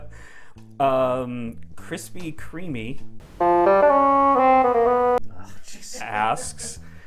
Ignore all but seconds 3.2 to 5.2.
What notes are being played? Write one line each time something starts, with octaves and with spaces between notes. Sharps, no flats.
F3
G3
D4
C#4
B3
C4
B3
A#3
B3